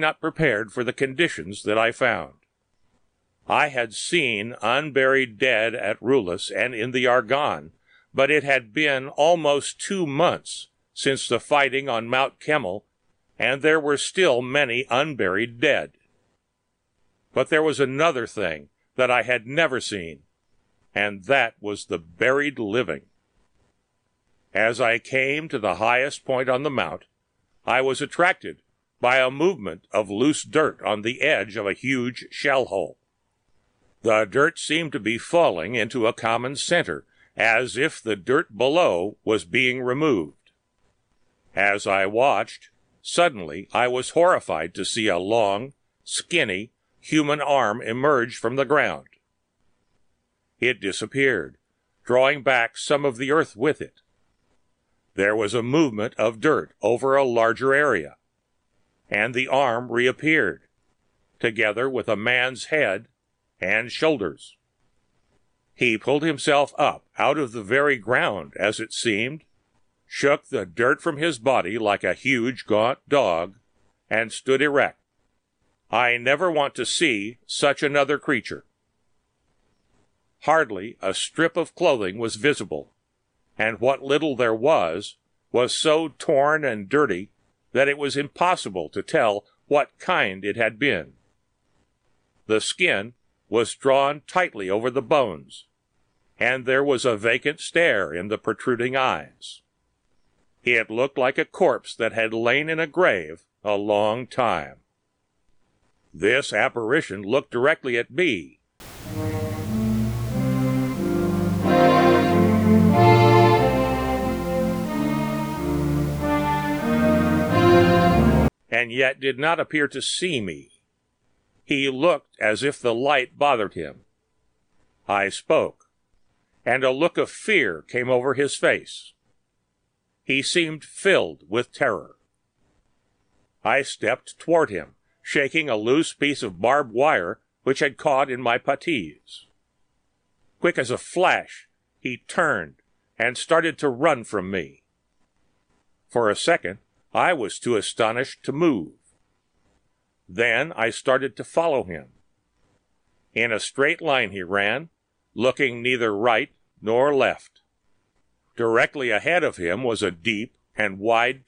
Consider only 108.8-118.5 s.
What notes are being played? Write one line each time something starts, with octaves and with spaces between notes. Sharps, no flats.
A1 G2 D#3
C2 A#2 A3
C3 G3 C4
G1 G2 F3
G2 D#3 G3 C4 F4
G2 F3 A3
A#2 G3 D4 F4 A4
C2 C3 G3 C4
A2 F3 C4
D3 A3 D#4
D2 D3 F3
D3 G3 D4
F2 D#3 A#3 D#4
A1 G2 F3 C4 F4
D2 C3 D#3 A#3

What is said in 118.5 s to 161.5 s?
and yet did not appear to see me. He looked as if the light bothered him. I spoke, and a look of fear came over his face. He seemed filled with terror. I stepped toward him, shaking a loose piece of barbed wire which had caught in my puttees. Quick as a flash, he turned and started to run from me. For a second, I was too astonished to move. Then I started to follow him. In a straight line he ran, looking neither right nor left. Directly ahead of him was a deep and wide